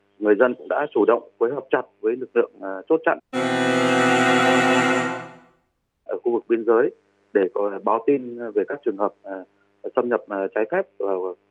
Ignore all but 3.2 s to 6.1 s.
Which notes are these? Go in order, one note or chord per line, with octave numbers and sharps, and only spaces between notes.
B2 E3 F3 C4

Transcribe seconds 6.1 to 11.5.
ở khu vực biên giới để có báo tin về các trường hợp à, xâm nhập à, trái phép vào